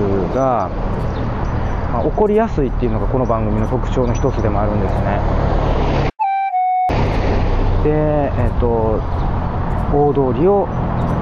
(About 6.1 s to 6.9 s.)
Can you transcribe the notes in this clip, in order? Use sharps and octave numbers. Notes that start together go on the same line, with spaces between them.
A5
G5
F#5